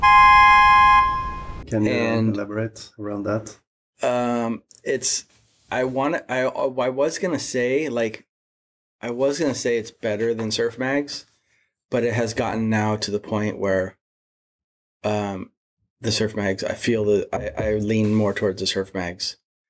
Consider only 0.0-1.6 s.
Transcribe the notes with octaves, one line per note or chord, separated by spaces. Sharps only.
G#5 C6